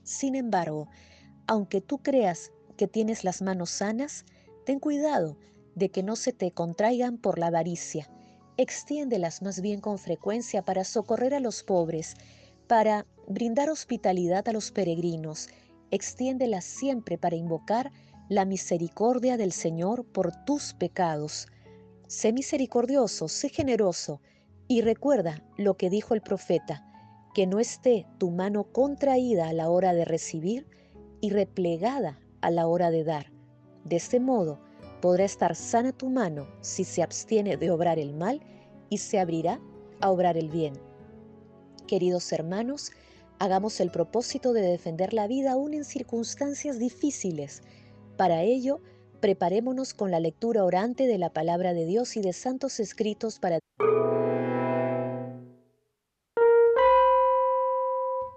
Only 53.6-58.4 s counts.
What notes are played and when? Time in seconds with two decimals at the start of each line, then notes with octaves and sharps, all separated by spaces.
53.80 B2 E3 C4 E4 G#4 A4
56.37 A#4
56.76 C5 B5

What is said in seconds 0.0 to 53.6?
Sin embargo, aunque tú creas que tienes las manos sanas, ten cuidado de que no se te contraigan por la avaricia extiéndelas más bien con frecuencia para socorrer a los pobres, para brindar hospitalidad a los peregrinos, extiéndelas siempre para invocar la misericordia del Señor por tus pecados. Sé misericordioso, sé generoso, y recuerda lo que dijo el profeta, que no esté tu mano contraída a la hora de recibir y replegada a la hora de dar. De este modo, podrá estar sana tu mano si se abstiene de obrar el mal y se abrirá a obrar el bien. Queridos hermanos, hagamos el propósito de defender la vida aún en circunstancias difíciles. Para ello, preparémonos con la lectura orante de la palabra de Dios y de santos escritos para